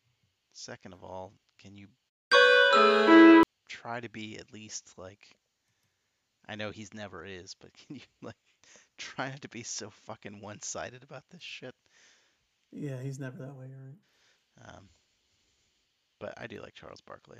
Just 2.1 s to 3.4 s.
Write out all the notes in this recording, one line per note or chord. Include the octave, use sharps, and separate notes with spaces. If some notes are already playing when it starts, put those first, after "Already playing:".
B4 C#5 C#6 G6
A3 G#4 E6
E4